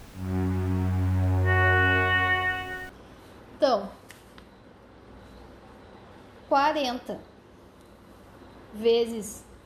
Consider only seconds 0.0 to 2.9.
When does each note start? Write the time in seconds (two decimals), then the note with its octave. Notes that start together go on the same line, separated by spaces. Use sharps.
0.12 F#2
1.45 F#4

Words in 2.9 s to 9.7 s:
Então, 40 vezes